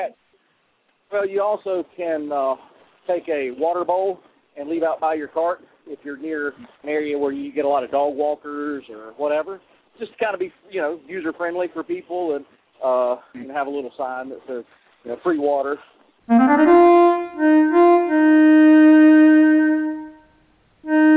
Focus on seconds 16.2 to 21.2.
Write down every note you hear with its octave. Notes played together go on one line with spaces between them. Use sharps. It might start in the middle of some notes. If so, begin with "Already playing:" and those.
A#3
C4
D4
D#4
F4
D#4
F4
D#4
D#4